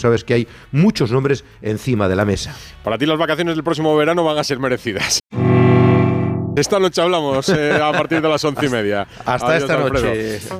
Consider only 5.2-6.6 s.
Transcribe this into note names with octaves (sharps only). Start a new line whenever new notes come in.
G2 B2 E3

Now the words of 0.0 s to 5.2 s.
sabes que hay muchos nombres encima de la mesa. Para ti las vacaciones del próximo verano van a ser merecidas.